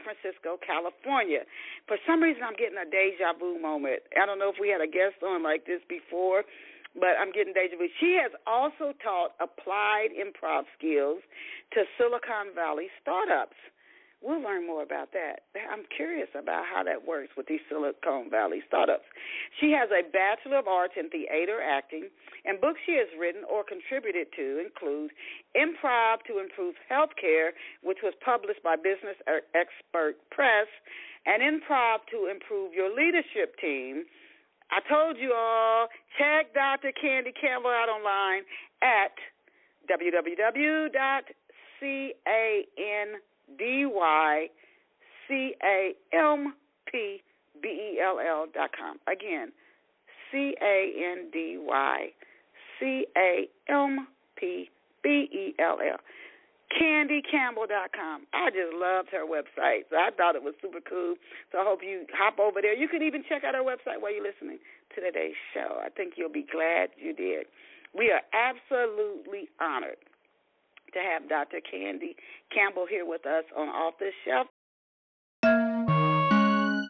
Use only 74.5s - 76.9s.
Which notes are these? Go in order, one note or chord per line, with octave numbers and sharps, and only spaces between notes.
A#3 E5 F6 G#6
D#3 C#5
G#3 C#4 F#6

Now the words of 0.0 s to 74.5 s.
Francisco, California. For some reason, I'm getting a deja vu moment. I don't know if we had a guest on like this before, but I'm getting deja vu. She has also taught applied improv skills to Silicon Valley startups We'll learn more about that. I'm curious about how that works with these Silicon Valley startups. She has a Bachelor of Arts in Theater Acting, and books she has written or contributed to include Improv to Improve Healthcare, which was published by Business er- Expert Press, and Improv to Improve Your Leadership Team. I told you all, check Dr. Candy Campbell out online at www.can D Y C A M P B E L L dot com. Again, C A N D Y C A M P B E L L. CandyCampbell.com. I just loved her website. So I thought it was super cool. So I hope you hop over there. You can even check out her website while you're listening to today's show. I think you'll be glad you did. We are absolutely honored to have Dr. Candy Campbell here with us on Off the Shelf